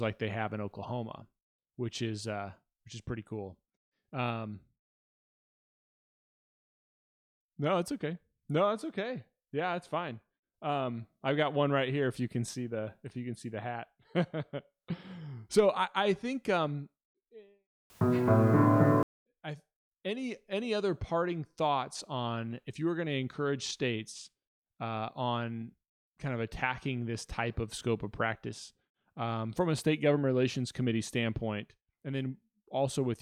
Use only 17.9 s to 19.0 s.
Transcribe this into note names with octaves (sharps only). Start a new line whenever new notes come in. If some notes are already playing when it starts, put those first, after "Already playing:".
B2
A2
D3
D3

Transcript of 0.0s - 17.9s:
like they have in Oklahoma, which is uh, which is pretty cool. Um, no, it's okay. No, it's okay. Yeah, it's fine. Um, I've got one right here. If you can see the if you can see the hat. so I, I think um,